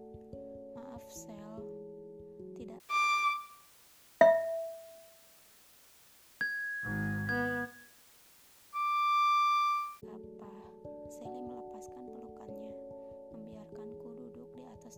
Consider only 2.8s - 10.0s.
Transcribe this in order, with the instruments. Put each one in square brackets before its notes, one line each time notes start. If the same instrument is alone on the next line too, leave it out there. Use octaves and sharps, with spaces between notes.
[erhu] D6
[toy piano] E5
[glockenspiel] G#6
[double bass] G#1 G#2
[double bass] B3 [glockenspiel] G#6
[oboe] D6